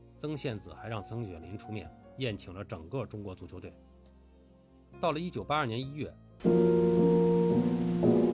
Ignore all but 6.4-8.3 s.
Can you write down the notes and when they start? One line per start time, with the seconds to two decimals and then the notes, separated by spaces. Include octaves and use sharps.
6.44 F#2 F3 A#3 F4
6.96 F3 A#3 C#4
7.50 A#2 F3 B3
8.03 A#2 G#3 B3 F#4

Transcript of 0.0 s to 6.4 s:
曾宪梓还让曾雪林出面宴请了整个中国足球队。到了1982年1月，